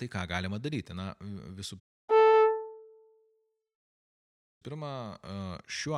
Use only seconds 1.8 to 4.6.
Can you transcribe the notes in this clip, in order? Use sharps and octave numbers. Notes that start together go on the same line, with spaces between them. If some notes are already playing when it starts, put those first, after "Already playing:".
A4